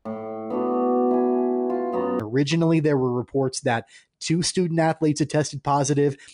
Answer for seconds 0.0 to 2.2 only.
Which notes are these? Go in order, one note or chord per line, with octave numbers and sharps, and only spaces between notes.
A2
B3 D4 F#4
E4 G#5
F4
F#2 B3 F#4 A#5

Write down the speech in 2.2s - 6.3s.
Originally, there were reports that two student athletes had tested positive.